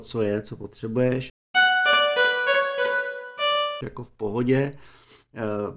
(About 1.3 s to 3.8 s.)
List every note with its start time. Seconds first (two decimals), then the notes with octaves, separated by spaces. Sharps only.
1.55 F#5
1.86 D5
2.16 B4
2.47 C#5
2.78 B4
3.39 D5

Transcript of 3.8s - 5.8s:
jako v pohodě. Eh,